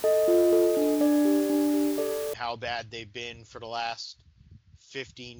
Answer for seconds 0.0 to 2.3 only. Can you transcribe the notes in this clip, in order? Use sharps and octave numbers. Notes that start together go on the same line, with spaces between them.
A4 D#5
F4
A4
D4
D4 D5
G4
D4
G4
A4 D5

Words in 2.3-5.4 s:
how bad they've been for the last 15